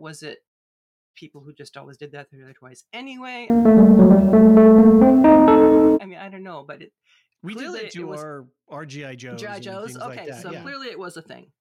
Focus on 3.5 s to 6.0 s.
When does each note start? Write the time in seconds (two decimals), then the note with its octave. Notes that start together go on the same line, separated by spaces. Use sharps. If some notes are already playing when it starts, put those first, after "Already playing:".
Already playing: A#3
3.65 A3
3.77 G3
3.99 F#3
4.11 G3
4.33 A3
4.57 A3
4.78 A#3
5.01 C4
5.24 D#4
5.48 A4